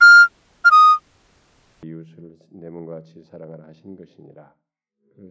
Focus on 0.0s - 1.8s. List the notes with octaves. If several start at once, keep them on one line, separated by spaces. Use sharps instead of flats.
F6
F6
D#6